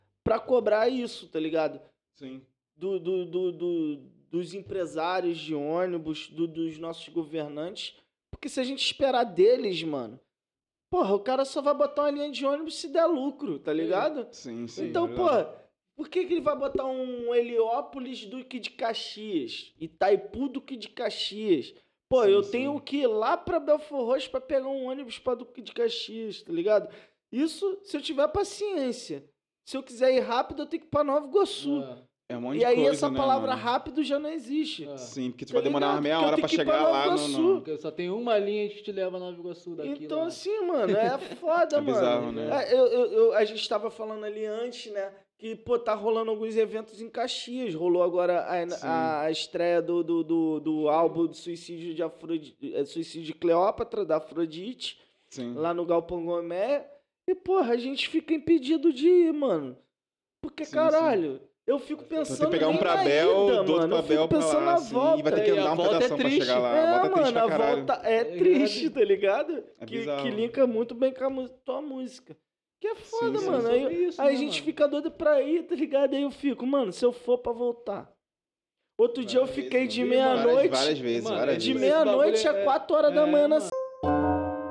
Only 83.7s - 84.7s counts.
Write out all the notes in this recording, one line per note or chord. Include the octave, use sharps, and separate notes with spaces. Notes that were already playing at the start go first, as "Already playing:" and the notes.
C5
F2 D3 D4 A4 C5 F#5
D#4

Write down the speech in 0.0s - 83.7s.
pra cobrar isso, tá ligado? Sim. Do, do, do, do- dos empresários de ônibus, do- dos nossos governantes. Porque se a gente esperar deles, mano, porra, o cara só vai botar uma linha de ônibus se der lucro, tá ligado? Sim, sim. Então, é verdade. por que, que ele vai botar um Heliópolis Duque de Caxias? Itaipu Duque de Caxias? Pô, Sim, eu sim. tenho que ir lá pra Belfor Roxo pra pegar um ônibus pra Duque de Caxias, tá ligado? Isso se eu tiver paciência. Se eu quiser ir rápido, eu tenho que ir pra Nova Iguaçu. É um monte E de aí coisa, essa né, palavra mano? rápido já não existe. É. Sim, porque tu Tá vai demorar ligado? uma meia Porque hora pra chegar lá no, no... Porque só tem uma linha que te leva a Nova Iguaçu daqui. Então, lá. assim, mano, é foda, É mano. bizarro, né? É, eu, eu- eu- a gente tava falando ali antes, né? Que, pô, tá rolando alguns eventos em Caxias. Rolou agora Sim. a, a estreia do, do, do, do álbum do Suicídio de Afrodite, é, Suicídio de Cleópatra, da Afrodite, Sim. lá no Galpão Gomé. E, porra, a gente fica impedido de ir, mano. Porque, Sim, caralho, eu fico Vai ter pensando que pegar um pra na Bel, outro mano. pra Eu fico Bel pra pensando lá, na assim, volta. e vai ter que E a andar um volta é pedação pra triste. chegar lá. É, a volta é triste mano, a volta é triste, ligado? tá ligado? É que, que linka muito bem com a tua música. Que é foda, sim, mano. sobre Aí, isso, aí né, a gente mano? fica doido pra ir, tá ligado? Aí eu fico, mano, se eu for pra voltar. Outro dia eu Várias fiquei vezes, de meia-noite. Várias, várias vezes, Mano, várias De vezes. meia-noite bagulho a é- 4 horas da é, manhã na mano.